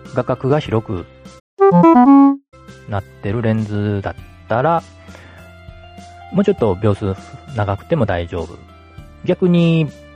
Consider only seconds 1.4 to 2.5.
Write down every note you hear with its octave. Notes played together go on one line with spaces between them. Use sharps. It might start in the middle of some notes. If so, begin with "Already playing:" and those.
G4
F3
E4
B3
C#4